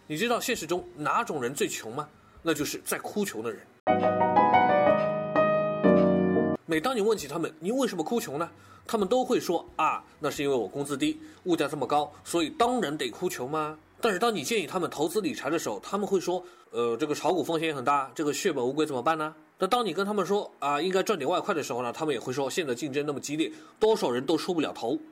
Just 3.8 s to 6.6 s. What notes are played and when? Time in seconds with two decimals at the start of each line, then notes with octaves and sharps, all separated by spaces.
3.87 G#2 F#3 B3 D#5 F#5
4.03 D#5 F#5
4.20 F#5 A#5
4.36 G#2 F#3 B3 G#5 B5
4.53 F#5 A#5
4.69 D5
4.86 D#3 G#3 D#4 D#5
5.35 D#3 G#3 D#4 D#5
5.84 F#2 D#3 F#3 A#3 D#4 D5
6.35 D#3 F#3 A#3 D#4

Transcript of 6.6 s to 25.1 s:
每当你问起他们，你为什么哭穷呢？他们都会说啊，那是因为我工资低，物价这么高，所以当然得哭穷吗？但是当你建议他们投资理财的时候，他们会说，呃，这个炒股风险也很大，这个血本无归怎么办呢？那当你跟他们说啊，应该赚点外快的时候呢，他们也会说，现在竞争那么激烈，多少人都出不了头。